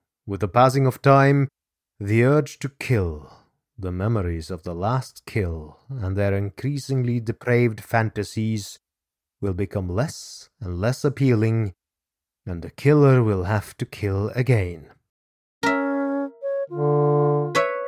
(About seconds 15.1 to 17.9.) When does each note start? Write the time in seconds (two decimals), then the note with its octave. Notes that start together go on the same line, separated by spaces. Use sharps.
15.63 C#4 A#4 E5
16.42 C#5
16.70 D3 F4
17.55 B4 C#5 E5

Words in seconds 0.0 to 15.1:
with the passing of time, the urge to kill, the memories of the last kill, and their increasingly depraved fantasies will become less and less appealing, and the killer will have to kill again